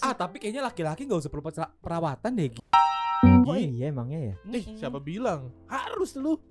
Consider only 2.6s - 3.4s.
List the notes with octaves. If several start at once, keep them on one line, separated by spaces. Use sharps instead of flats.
G5 A#5 E6
F#2 F#3 B3 D7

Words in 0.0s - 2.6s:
ah tapi kayaknya laki-laki nggak usah perlu pera- perawatan deh Gi.